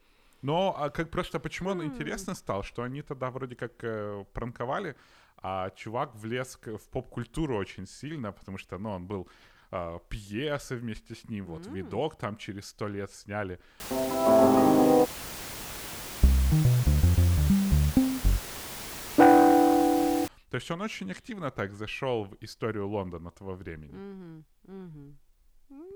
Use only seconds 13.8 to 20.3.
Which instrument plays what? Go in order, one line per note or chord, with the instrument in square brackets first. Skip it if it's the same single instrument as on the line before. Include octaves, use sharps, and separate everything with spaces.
[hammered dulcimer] C3
E4
A2 C3 E4
G#2 C3 G#4
D#3 G4 D#5
B3 G#4
[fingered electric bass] C2
D#3
B2
D2
F2
F2
D2
G3
D2
C4
F#1
[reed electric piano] D4 E4 B4 F#5 G5